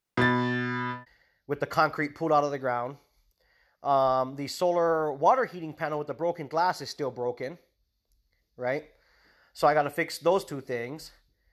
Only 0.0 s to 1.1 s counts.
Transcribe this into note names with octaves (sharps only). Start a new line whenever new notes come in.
B2 A6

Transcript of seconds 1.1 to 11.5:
with the concrete pulled out of the ground. Um, the solar water heating panel with the broken glass is still broken, right? So I got to fix those two things.